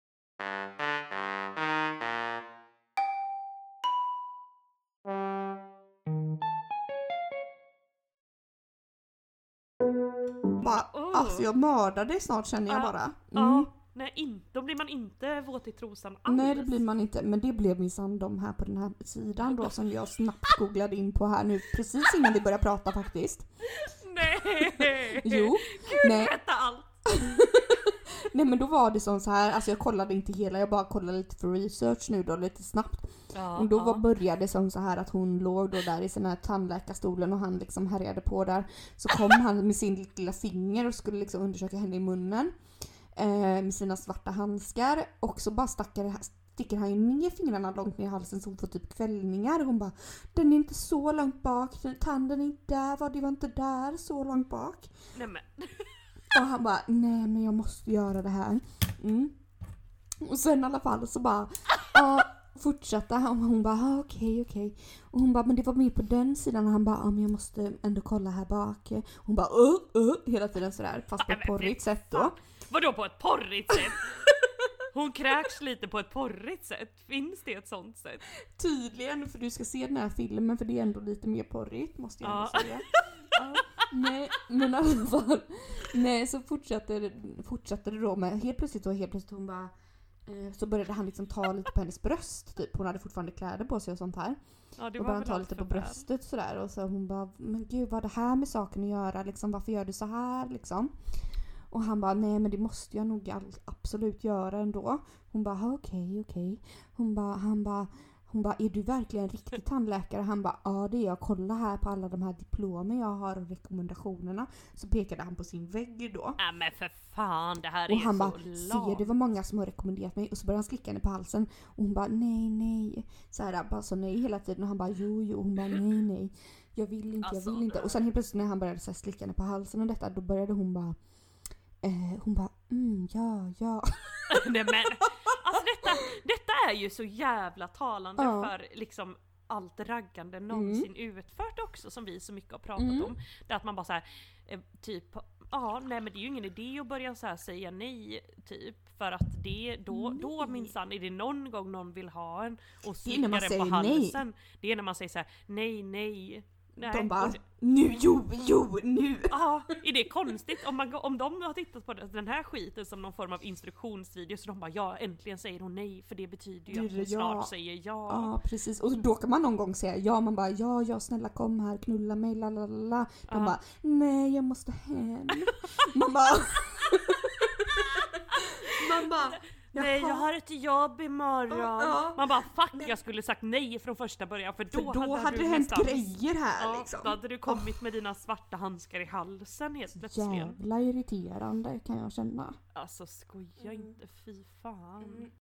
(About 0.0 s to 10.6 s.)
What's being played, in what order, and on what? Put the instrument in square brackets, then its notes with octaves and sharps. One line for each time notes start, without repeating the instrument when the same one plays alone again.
[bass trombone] G2
D3
G2
D#3
A#2
[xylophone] G5
B5
[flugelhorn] G3
[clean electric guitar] D#3
A5
G#5
C#5
F5
C#5
[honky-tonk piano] B3
G2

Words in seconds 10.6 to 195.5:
bara, Åh. alltså jag mördar dig snart känner jag Ja, bara. Mm. Nej in, då blir man inte våt i trosan alls. Nej det blir man inte, men det blev minsann de här på den här sidan då som jag snabbt googlade in på här nu precis innan vi började prata faktiskt. Nej! Jo, nej, Berätta allt! nej men då var det som så här, alltså jag kollade inte hela, jag bara kollade lite för research nu då lite snabbt. Ja, Och då var, ja. började det som så här att hon låg då där i den här tandläkarstolen och han liksom härjade på där. Så kom han med sin lilla finger och skulle liksom undersöka henne i munnen. Eh, med sina svarta handskar. Och så bara stackar, sticker han ju ner fingrarna långt ner i halsen så hon får typ kvällningar. Hon bara Den är inte så långt bak, tanden är inte där, var det var inte där så långt bak. Nej men. Och han bara, nej men jag måste göra det här. Mm. Och sen i alla fall så bara, fortsatte han och hon bara, ah, okej okej. Och hon bara, men det var mer på den sidan och han bara, ja men jag måste ändå kolla här bak. Och hon bara, uh, uh, hela tiden sådär fast på ett porrigt sätt då. Vadå på ett porrigt sätt? Hon kräks lite på ett porrigt sätt. Finns det ett sånt sätt? Tydligen, för du ska se den här filmen för det är ändå lite mer porrigt måste jag ändå Ja. säga. Ja, nej, men i alla fall. Nej, så fortsatte, fortsatte det då med, helt plötsligt då, helt plötsligt hon bara så började han liksom ta lite på hennes bröst typ. Hon hade fortfarande kläder på sig och sånt här. Ja och började väl ta lite på bröstet sådär och så hon bara Men gud vad har det här med saken att göra liksom? Varför gör du så här liksom? Och han bara nej men det måste jag nog absolut göra ändå. Hon bara "Ah, okej okej. Hon bara han bara hon bara är du verkligen riktig tandläkare? Han bara ja det är jag. Kolla här på alla de här diplomen jag har och rekommendationerna. Så pekade han på sin vägg då. Nej men för fan det här är Och ju han så bara, lamt. ser du vad många som har rekommenderat mig? Och så började han slicka henne på halsen. Och hon bara, nej, nej. Så här, bara så nej hela tiden. Och han bara, jo, jo. Hon bara, nej, nej. Jag vill inte, Alltså, jag vill inte. Och sen helt plötsligt när han började så här, slicka henne på halsen och detta, då började hon bara, eh, hon bara, mm, ja, ja. Nej men, alltså detta, detta är ju så jävla talande Ja. för liksom allt raggande någonsin utfört också som vi så mycket har pratat om. Det är att man bara så här, eh, typ, ja nej men det är ju ingen idé att börja så säga nej typ. För att det, då, då minsann är det någon gång någon vill ha en och slickar en på säger nej. halsen. Det är när man säger så här: nej nej. Nej. De bara, nu, jo, jo, nu. Ja, är det konstigt? Om, man, om de har tittat på den här skiten som någon form av instruktionsvideo så de bara ja äntligen säger hon nej för det betyder ju att hon snart ja. säger ja. Ja precis och då kan man någon gång säga ja man bara ja ja snälla kom här knulla mig la la la la. De Ja. bara nej jag måste hem. man bara Man bara Nej jag har ett jobb imorgon. Ja. Man bara fuck jag skulle sagt nej från första början för då, För då hade du det hänt nästan- grejer här Ja, liksom. Då hade du kommit med dina svarta handskar i halsen helt plötsligt. Jävla irriterande kan jag känna. Alltså skoja inte, fy fan.